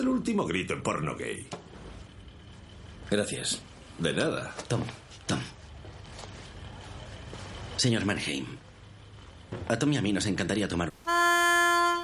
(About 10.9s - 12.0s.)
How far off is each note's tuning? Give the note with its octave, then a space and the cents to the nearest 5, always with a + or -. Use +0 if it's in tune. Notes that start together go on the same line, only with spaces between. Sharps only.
F4 -15